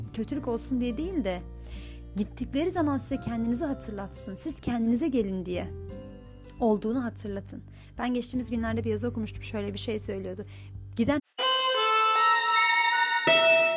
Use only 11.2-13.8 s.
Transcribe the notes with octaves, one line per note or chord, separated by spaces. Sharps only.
C5 F#7
A4 E6
A#5
C#7
F#6
E5 E7